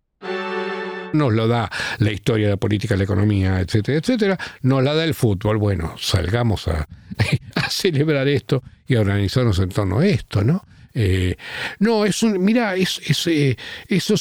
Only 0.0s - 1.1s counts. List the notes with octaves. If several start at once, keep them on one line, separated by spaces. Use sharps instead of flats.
F#3 G3 F#4 G4 A4 A5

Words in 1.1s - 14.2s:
nos lo da la historia, la política, la economía, etcétera, etcétera, nos la da el fútbol. Bueno, salgamos a, celebrar esto y a organizarnos en torno a esto, ¿no? Eh, no, es un, mira, es, eh, esos